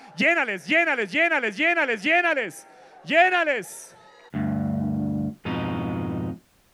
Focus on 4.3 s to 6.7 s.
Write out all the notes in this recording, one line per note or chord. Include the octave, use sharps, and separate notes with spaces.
D2 G2
F2 G#2 B2 D#4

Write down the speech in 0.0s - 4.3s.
Llénales, llénales, llénales, llénales, llénales, llénales.